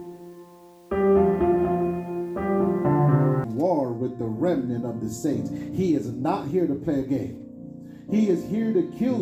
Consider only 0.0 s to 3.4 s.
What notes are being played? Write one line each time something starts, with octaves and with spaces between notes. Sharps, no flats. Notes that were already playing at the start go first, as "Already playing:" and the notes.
Already playing: F3
G3 G4
F3 F4
F3 F4
F3 F4
G3 G4
F3 F4
D3 D4
C3 C4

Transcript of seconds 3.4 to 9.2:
war with the remnant of the saints. He is not here to play a game. He is here to kill